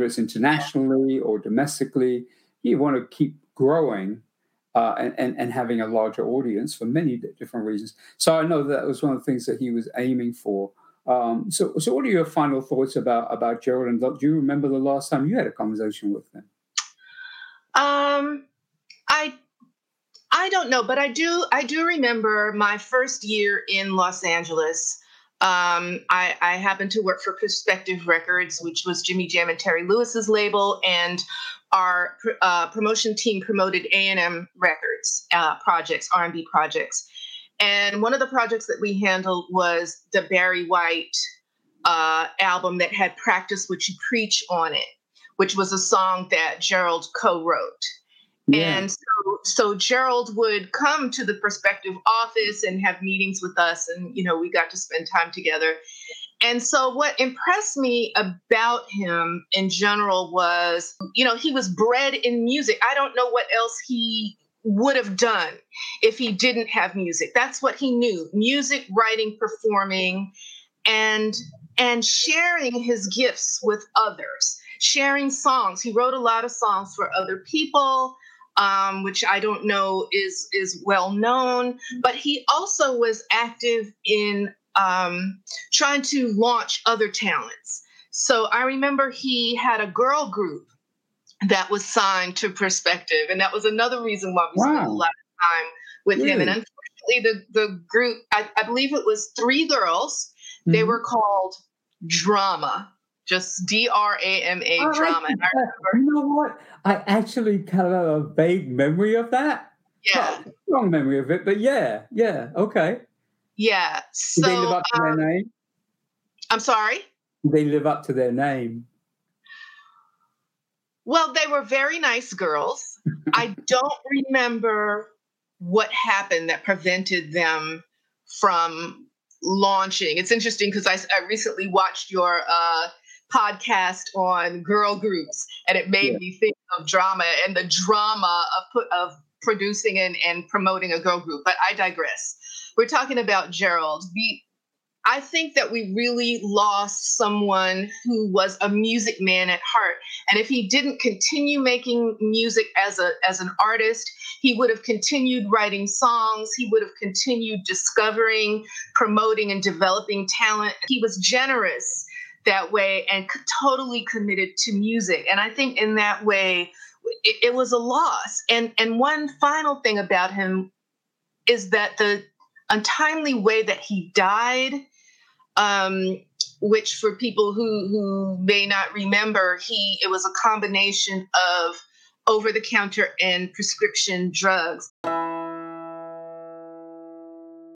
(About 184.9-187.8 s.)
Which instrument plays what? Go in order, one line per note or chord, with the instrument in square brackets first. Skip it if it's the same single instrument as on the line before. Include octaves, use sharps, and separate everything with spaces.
[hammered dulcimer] E3 E5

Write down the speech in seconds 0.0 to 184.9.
it's internationally or domestically. You want to keep growing. Uh, and, and, and having a larger audience for many different reasons. So I know that was one of the things that he was aiming for. Um, so, so what are your final thoughts about about Gerald? And do you remember the last time you had a conversation with him? Um, I I don't know, but I do I do remember my first year in Los Angeles. Um, I, I happened to work for Perspective Records, which was Jimmy Jam and Terry Lewis's label, and our uh, promotion team promoted A&M Records uh, projects, R&B projects. And one of the projects that we handled was the Barry White uh, album that had "Practice What You Preach" on it, which was a song that Gerald co-wrote. Yeah. And so, so Gerald would come to the perspective office and have meetings with us, and you know, we got to spend time together. And so, what impressed me about him in general was, you know, he was bred in music. I don't know what else he would have done if he didn't have music. That's what he knew: music, writing, performing, and and sharing his gifts with others. Sharing songs. He wrote a lot of songs for other people um, which I don't know is is well known. But he also was active in um, trying to launch other talents. So I remember he had a girl group that was signed to Perspective, and that was another reason why we wow. spent a lot of time with really? him. And unfortunately, the the group, I, I believe it was three girls. Mm-hmm. They were called Drama just D R A M A drama. You know what? I actually kind of have a vague memory of that. Yeah. Not strong memory of it, but yeah, yeah, okay. Yeah. So, Did they live up to um, their name? I'm sorry? Did they live up to their name? Well, they were very nice girls. I don't remember what happened that prevented them from launching. It's interesting because I, I recently watched your uh, podcast on girl groups, and it made yeah. me think of drama and the drama of put of producing and, and promoting a girl group. But I digress. We're talking about Gerald. I think that we really lost someone who was a music man at heart. And if he didn't continue making music as a as an artist, he would have continued writing songs, he would have continued discovering, promoting and developing talent. He was generous that way and totally committed to music. And I think in that way, it, it was a loss. And and one final thing about him is that the untimely way that he died, um, which for people who who may not remember, he it was a combination of over the counter and prescription drugs